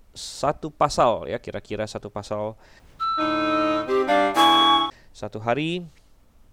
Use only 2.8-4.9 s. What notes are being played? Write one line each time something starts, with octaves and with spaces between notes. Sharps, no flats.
E6
A2 D3 D#4
C4 G4
G3 D4 F5
D3 B3 E4 G#5 C#6